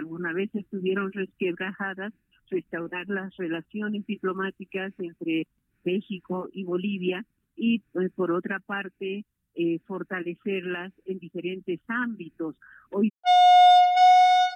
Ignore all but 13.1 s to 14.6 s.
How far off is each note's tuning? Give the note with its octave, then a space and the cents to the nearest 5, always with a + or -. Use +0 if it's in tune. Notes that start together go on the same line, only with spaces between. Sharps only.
F#5 -45
F#5 -20